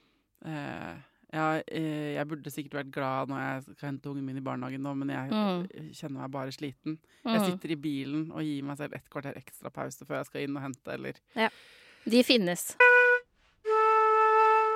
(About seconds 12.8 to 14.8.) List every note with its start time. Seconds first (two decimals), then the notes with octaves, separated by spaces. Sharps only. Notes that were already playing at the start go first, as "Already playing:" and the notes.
Already playing: B4
13.66 A4